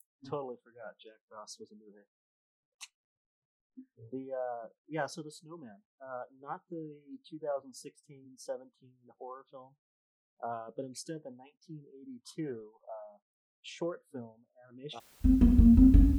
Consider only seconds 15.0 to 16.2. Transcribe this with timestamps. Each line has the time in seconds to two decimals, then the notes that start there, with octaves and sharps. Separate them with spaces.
15.24 C4
15.41 B3
15.58 A#3
15.77 C4
15.94 C#4